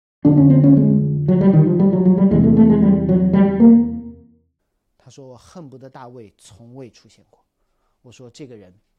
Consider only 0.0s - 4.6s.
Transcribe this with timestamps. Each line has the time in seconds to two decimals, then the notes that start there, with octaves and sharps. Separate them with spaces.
0.25 F2 D3 D4
0.37 C#4
0.50 C4
0.64 C#4
0.77 G#3
1.28 F#3
1.41 G3
1.53 D#3
1.66 F3
1.80 G3
1.93 F#3
2.05 F#3
2.18 G3
2.31 E2 G#3
2.35 C3
2.44 A3
2.57 A3
2.70 G#3
2.82 G3
3.09 F#3
3.33 G3
3.60 A#3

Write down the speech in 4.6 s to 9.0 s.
他说：“我恨不得大卫从未出现过。”我说：“这个人